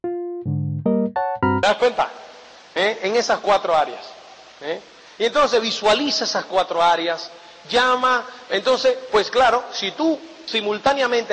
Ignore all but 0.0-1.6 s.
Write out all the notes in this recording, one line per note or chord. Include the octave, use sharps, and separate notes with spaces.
F4
G#2 D3
G3 A#3 A#4 D#5
C#5 F#5 A5
G2 C4 F#4 A#5 B5 F6